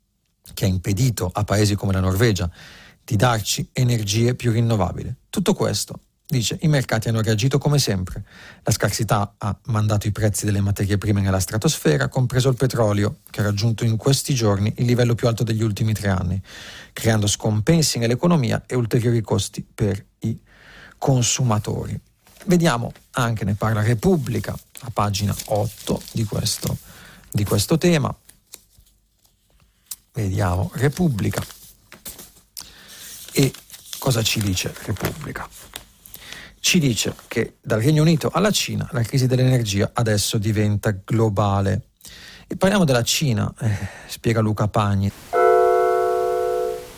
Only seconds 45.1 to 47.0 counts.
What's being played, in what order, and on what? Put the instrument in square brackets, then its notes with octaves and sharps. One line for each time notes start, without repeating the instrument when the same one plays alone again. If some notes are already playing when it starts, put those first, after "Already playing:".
[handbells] F#4 A4 B4 F5